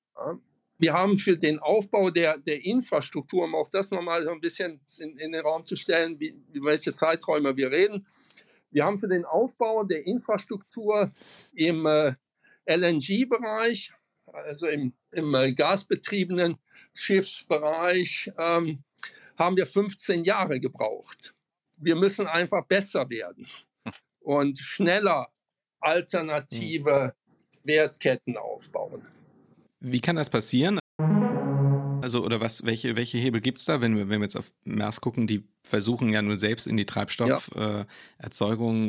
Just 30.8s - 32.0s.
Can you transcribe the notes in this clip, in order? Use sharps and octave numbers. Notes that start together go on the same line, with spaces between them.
D#3
G#3
B3
C#3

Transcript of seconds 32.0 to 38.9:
Also, oder was, welche, welche Hebel gibt's da, wenn wir, wenn wir jetzt auf Mers gucken, die versuchen ja nur selbst in die Treibstofferzeugung ja.